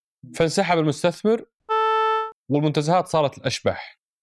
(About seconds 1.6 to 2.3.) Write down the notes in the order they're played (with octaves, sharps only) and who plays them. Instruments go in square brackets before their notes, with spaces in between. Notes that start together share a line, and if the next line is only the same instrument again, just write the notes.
[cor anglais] A4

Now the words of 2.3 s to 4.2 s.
والمنتزهات صارت الأشباح.